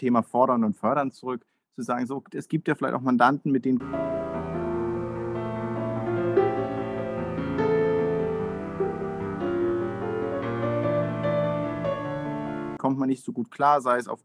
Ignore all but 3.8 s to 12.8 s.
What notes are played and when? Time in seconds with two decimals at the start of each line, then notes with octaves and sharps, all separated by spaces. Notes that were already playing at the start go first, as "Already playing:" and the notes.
Already playing: E2 C#3 G3
3.93 C#4 E4
4.13 G3
4.34 E2
4.54 A3 F4
4.74 A#2
4.95 F3
5.15 A#2
5.35 A3
5.56 A#2
5.75 C#4 E4
5.96 A2
6.06 F4
6.16 F3
6.36 E4 G4
6.57 C#4
6.77 A2
6.98 F3
7.18 E2
7.38 C#3
7.58 E2 A4
7.78 F3
7.99 E2
8.19 G3
8.39 G2
8.60 E3
8.80 A#3 G4
9.00 G3
9.20 G2
9.40 C#4 F4
9.61 A#2
9.81 G3
10.01 F4 A4
10.22 C#4
10.32 C#5
10.42 A#2
10.62 D4 D5
10.82 E3 D5
11.03 A3
11.23 E3 D5
11.44 D4
11.64 E3
11.84 D4 C#5
12.05 D3
12.25 A3
12.45 F4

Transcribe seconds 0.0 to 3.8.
Thema Fordern und Fördern zurück, zu sagen, so, es gibt ja vielleicht auch Mandanten, mit denen